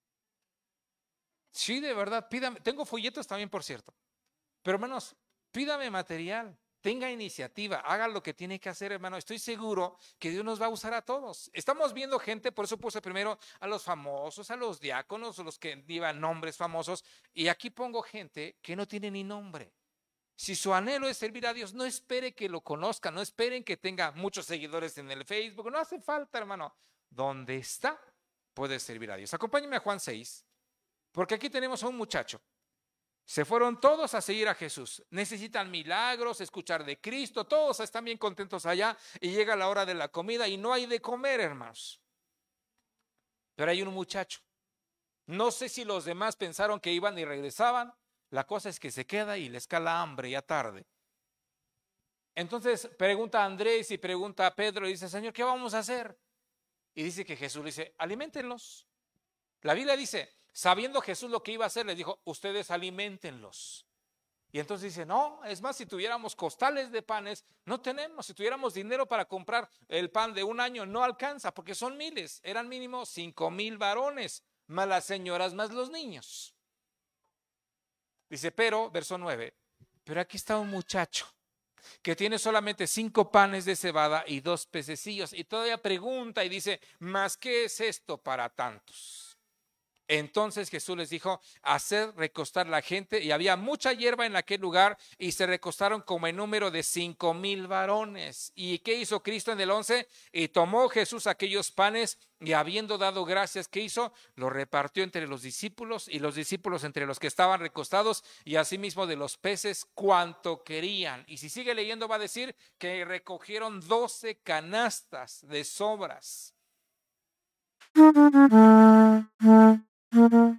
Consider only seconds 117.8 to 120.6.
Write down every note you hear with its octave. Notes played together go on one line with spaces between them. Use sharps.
D#4
D4
C#4
A3
A3
A#3
A#3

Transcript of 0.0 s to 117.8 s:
Sí, de verdad, pídame. Tengo folletos también, por cierto. Pero hermanos, pídame material tenga iniciativa, haga lo que tiene que hacer, hermano. Estoy seguro que Dios nos va a usar a todos. Estamos viendo gente, por eso puse primero a los famosos, a los diáconos, a los que llevan nombres famosos, y aquí pongo gente que no tiene ni nombre. Si su anhelo es servir a Dios, no espere que lo conozcan, no esperen que tenga muchos seguidores en el Facebook, no hace falta, hermano. Donde está, puede servir a Dios. Acompáñeme a Juan 6, porque aquí tenemos a un muchacho se fueron todos a seguir a Jesús. Necesitan milagros, escuchar de Cristo, todos están bien contentos allá y llega la hora de la comida y no hay de comer, hermanos. Pero hay un muchacho. No sé si los demás pensaron que iban y regresaban. La cosa es que se queda y le escala hambre ya tarde. Entonces pregunta a Andrés y pregunta a Pedro y dice, Señor, ¿qué vamos a hacer? Y dice que Jesús le dice, alimentenlos. La Biblia dice, Sabiendo Jesús lo que iba a hacer, les dijo, ustedes alimentenlos. Y entonces dice, no, es más, si tuviéramos costales de panes, no tenemos. Si tuviéramos dinero para comprar el pan de un año, no alcanza, porque son miles. Eran mínimo cinco mil varones, más las señoras, más los niños. Dice, pero, verso 9, pero aquí está un muchacho que tiene solamente cinco panes de cebada y dos pececillos. Y todavía pregunta y dice, ¿más qué es esto para tantos? Entonces Jesús les dijo, hacer recostar la gente, y había mucha hierba en aquel lugar, y se recostaron como en número de cinco mil varones. ¿Y qué hizo Cristo en el once? Y tomó Jesús aquellos panes, y habiendo dado gracias, ¿qué hizo? Lo repartió entre los discípulos, y los discípulos entre los que estaban recostados, y asimismo de los peces, cuanto querían. Y si sigue leyendo, va a decir que recogieron doce canastas de sobras.